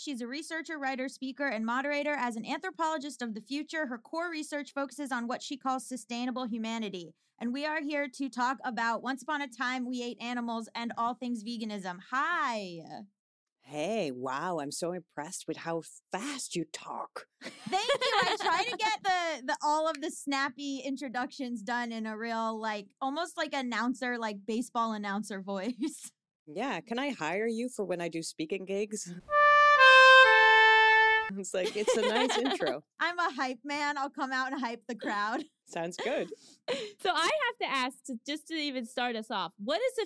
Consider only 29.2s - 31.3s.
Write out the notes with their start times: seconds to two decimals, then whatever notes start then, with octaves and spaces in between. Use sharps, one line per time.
29.31 D5
29.78 C5
30.25 A4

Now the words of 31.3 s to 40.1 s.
It's like, it's a nice intro. I'm a hype man. I'll come out and hype the crowd. Sounds good. So I have to ask, to, just to even start us off, what is a